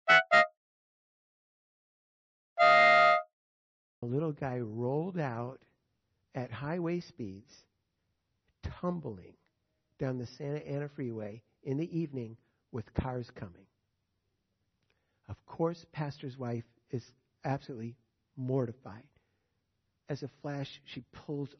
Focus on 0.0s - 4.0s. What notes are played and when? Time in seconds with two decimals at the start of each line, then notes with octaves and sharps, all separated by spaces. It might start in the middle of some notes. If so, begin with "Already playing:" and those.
0.09 E5 F#5
0.32 D#5 F5
2.60 D#5 F5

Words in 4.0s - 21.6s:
little guy rolled out at highway speeds, tumbling down the Santa Ana freeway in the evening with cars coming. Of course, pastor's wife is absolutely mortified. As a flash, she pulls